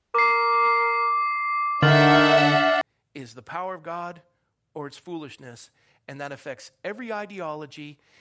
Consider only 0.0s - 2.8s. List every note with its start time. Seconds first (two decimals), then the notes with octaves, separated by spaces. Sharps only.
0.15 A#4 D6 C7
1.83 D3 D#3 D4 E5 F#5 F6 A6 F#7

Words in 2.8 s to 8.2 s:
is the power of God or it's foolishness, and that affects every ideology,